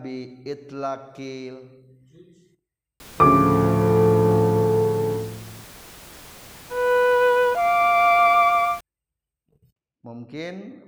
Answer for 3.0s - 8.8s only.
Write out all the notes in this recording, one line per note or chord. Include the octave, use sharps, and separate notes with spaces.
D2 A2 C#3 F3 A4 D6
B4
F5 D6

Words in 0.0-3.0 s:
bi itlaqil.